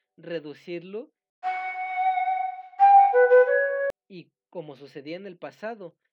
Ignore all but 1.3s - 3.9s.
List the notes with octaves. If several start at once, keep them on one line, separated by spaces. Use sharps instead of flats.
F#5
G5
F#5
B4
B4
C#5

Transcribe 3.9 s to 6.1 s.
y como sucedía en el pasado,